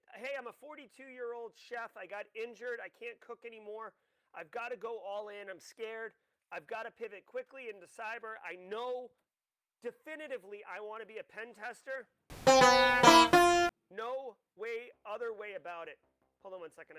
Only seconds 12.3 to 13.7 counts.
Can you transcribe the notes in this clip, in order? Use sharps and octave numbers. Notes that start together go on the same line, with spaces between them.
C4
B3
A#3 E4
F4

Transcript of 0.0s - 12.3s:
Hey, I'm a 42 year old chef. I got injured. I can't cook anymore. I've got to go all in. I'm scared. I've got to pivot quickly into cyber. I know definitively I want to be a pen tester.